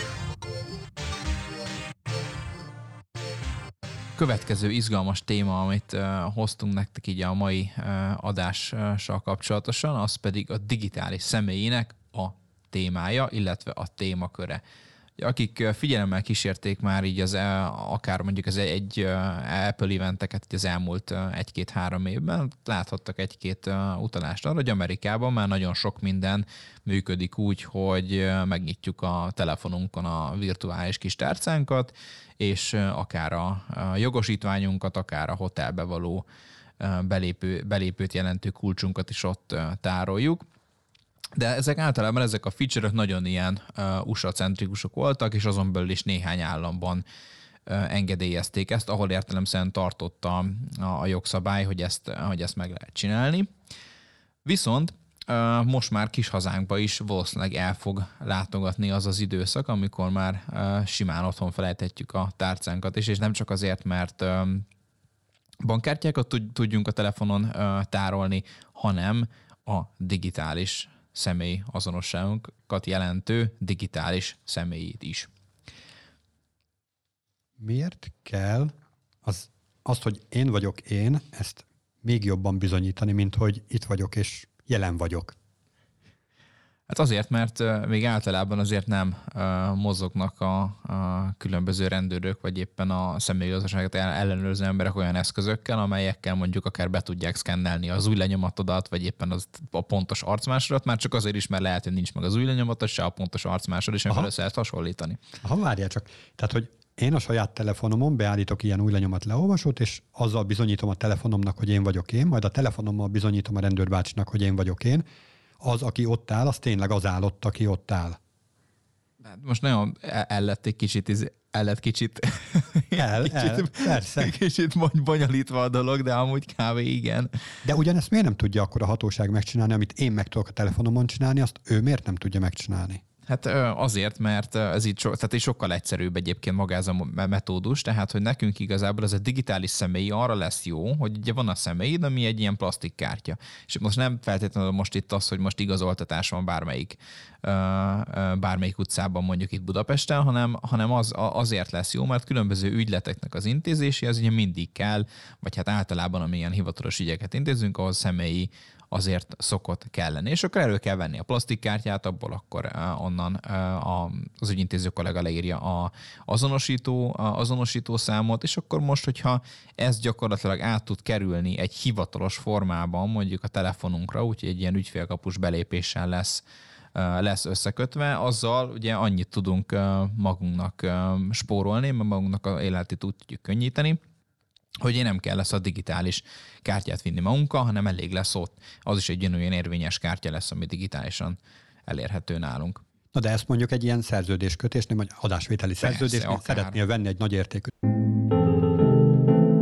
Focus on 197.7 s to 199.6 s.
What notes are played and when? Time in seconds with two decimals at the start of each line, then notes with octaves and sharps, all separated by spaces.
197.83 A2 G#3 C4
198.31 F#2 E3 C4 A4
198.47 G#4
198.63 A4
198.79 C3 D#3 G#3 C4 A4
199.28 C#3 E3 A3 C4 A4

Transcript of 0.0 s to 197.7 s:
Következő izgalmas téma, amit uh, hoztunk nektek így a mai uh, adással kapcsolatosan, az pedig a digitális személyének a témája, illetve a témaköre akik figyelemmel kísérték már így az, akár mondjuk az egy Apple eventeket az elmúlt egy-két-három évben, láthattak egy-két utalást arra, hogy Amerikában már nagyon sok minden működik úgy, hogy megnyitjuk a telefonunkon a virtuális kis tárcánkat, és akár a jogosítványunkat, akár a hotelbe való belépő, belépőt jelentő kulcsunkat is ott tároljuk. De ezek általában ezek a feature-ök nagyon ilyen uh, USA-centrikusok voltak, és azon belül is néhány államban engedélyezték ezt, ahol értelemszerűen tartotta a, jogszabály, hogy ezt, hogy ezt meg lehet csinálni. Viszont most már kis hazánkba is valószínűleg el fog látogatni az az időszak, amikor már simán otthon felejthetjük a tárcánkat is, és nem csak azért, mert bankkártyákat tudjunk a telefonon tárolni, hanem a digitális személy azonosságunkat jelentő digitális személyét is. Miért kell az, azt, hogy én vagyok én, ezt még jobban bizonyítani, mint hogy itt vagyok és jelen vagyok? Hát azért, mert még általában azért nem mozognak a, a különböző rendőrök, vagy éppen a személygazdaságot ellenőrző emberek olyan eszközökkel, amelyekkel mondjuk akár be tudják szkennelni az új lenyomatodat, vagy éppen az a pontos arcmásodat, már csak azért is, mert lehet, hogy nincs meg az új lenyomatod, se a pontos arcmásod, és amivel össze lehet hasonlítani. Ha várjál csak. Tehát, hogy én a saját telefonomon beállítok ilyen új lenyomat leolvasót, és azzal bizonyítom a telefonomnak, hogy én vagyok én, majd a telefonommal bizonyítom a rendőrbácsinak, hogy én vagyok én, az, aki ott áll, az tényleg az állott, aki ott áll. Hát most nagyon el lett egy kicsit, el lett kicsit, el, kicsit, el, persze. kicsit bonyolítva a dolog, de amúgy kávé igen. De ugyanezt miért nem tudja akkor a hatóság megcsinálni, amit én meg tudok a telefonomon csinálni, azt ő miért nem tudja megcsinálni? Hát azért, mert ez így so, tehát így sokkal egyszerűbb egyébként maga ez a metódus, tehát hogy nekünk igazából ez a digitális személy arra lesz jó, hogy ugye van a személyid, ami egy ilyen plastikkártya. És most nem feltétlenül most itt az, hogy most igazoltatás van bármelyik, bármelyik utcában mondjuk itt Budapesten, hanem, hanem az, azért lesz jó, mert különböző ügyleteknek az intézési az ugye mindig kell, vagy hát általában amilyen hivatalos ügyeket intézünk, ahhoz személyi azért szokott kelleni. És akkor elő kell venni a plastikkártyát, abból akkor onnan az ügyintéző kollega leírja a azonosító, a azonosító számot, és akkor most, hogyha ez gyakorlatilag át tud kerülni egy hivatalos formában, mondjuk a telefonunkra, úgyhogy egy ilyen ügyfélkapus belépéssel lesz lesz összekötve, azzal ugye annyit tudunk magunknak spórolni, mert magunknak a életét úgy tudjuk könnyíteni, hogy én nem kell lesz a digitális kártyát vinni magunkkal, hanem elég lesz ott. Az is egy olyan érvényes kártya lesz, ami digitálisan elérhető nálunk. Na de ezt mondjuk egy ilyen szerződéskötésnél, vagy adásvételi szerződésnél szeretnél venni egy nagy értékű